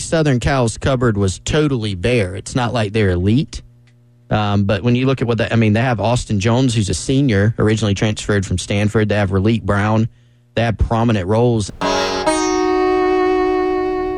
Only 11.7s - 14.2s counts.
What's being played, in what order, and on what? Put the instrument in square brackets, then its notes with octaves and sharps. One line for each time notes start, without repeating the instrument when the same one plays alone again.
[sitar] F#2 G#3
[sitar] D#4 [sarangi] F#4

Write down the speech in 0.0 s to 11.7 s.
Southern Cal's cupboard was totally bare. It's not like they're elite. Um, but when you look at what they, I mean, they have Austin Jones, who's a senior, originally transferred from Stanford. They have Raleek Brown. They have prominent roles